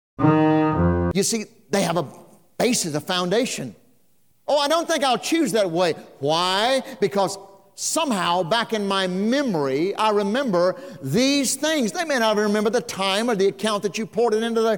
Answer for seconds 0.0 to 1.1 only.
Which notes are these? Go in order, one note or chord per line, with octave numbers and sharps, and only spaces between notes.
D#3
F2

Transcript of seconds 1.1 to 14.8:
You see, they have a basis, a foundation. Oh, I don't think I'll choose that way. Why? Because somehow back in my memory, I remember these things. They may not remember the time or the account that you poured it into their